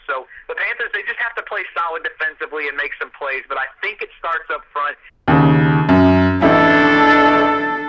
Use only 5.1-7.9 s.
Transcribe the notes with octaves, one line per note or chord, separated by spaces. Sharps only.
D#2 C#3
F#2
A1 D4 E4 A4